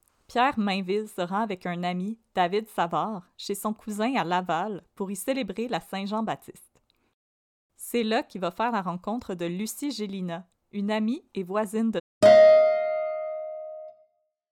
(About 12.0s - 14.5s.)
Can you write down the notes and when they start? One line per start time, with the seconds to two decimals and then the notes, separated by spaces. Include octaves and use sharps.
12.23 D#5 F5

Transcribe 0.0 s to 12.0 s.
Pierre Mainville se rend avec un ami, David Savard, chez son cousin à Laval pour y célébrer la Saint-Jean-Baptiste. C'est là qu'il va faire la rencontre de Lucie Gélina, une amie et voisine de